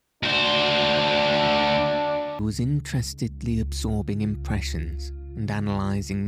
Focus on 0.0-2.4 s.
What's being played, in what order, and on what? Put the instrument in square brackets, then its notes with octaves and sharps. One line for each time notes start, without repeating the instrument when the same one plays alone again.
[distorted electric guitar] D2 C5 [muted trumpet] D4